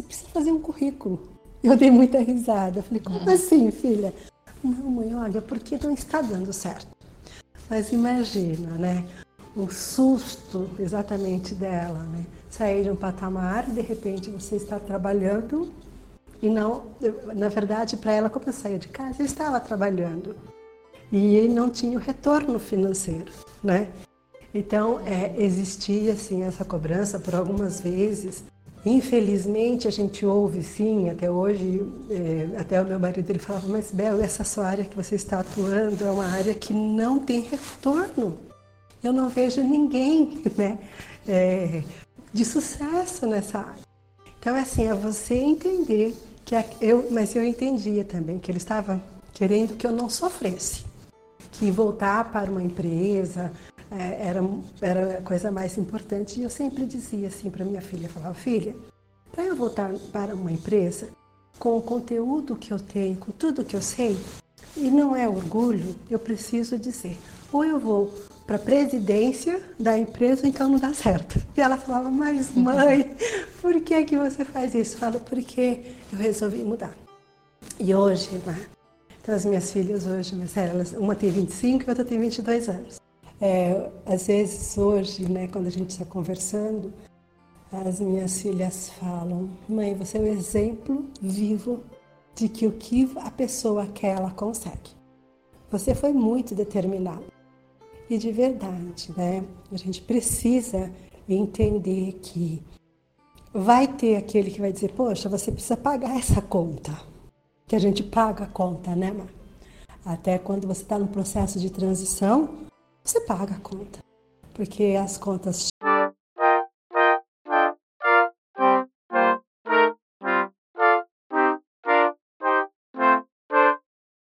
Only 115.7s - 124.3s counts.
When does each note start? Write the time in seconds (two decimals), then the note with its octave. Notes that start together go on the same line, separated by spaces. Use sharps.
115.84 G3 D4 A4 D5
116.39 F4 A#4 D#5 G5
116.94 F4 A#4 D#5 G5
117.48 D4 F4 A4 D#5 G5
118.04 F4 A#4 D5 F5
118.58 G3 C4 G4 C5 G5
119.13 G3 A#3 F4 C5 G5
119.68 A3 D#4 A#4
120.23 G3 C4 F4
120.77 F4 A4 D5 F5
121.32 C4 D#4 G4
121.87 D4 F4 A#4 D5 F5
122.42 D#4 G4 C5 G5
122.97 A3 C4 F4 C5
123.52 D4 A4 C5